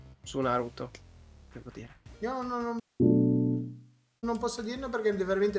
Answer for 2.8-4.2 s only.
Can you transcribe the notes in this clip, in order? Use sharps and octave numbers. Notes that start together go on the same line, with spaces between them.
B2 F#3 A3 D4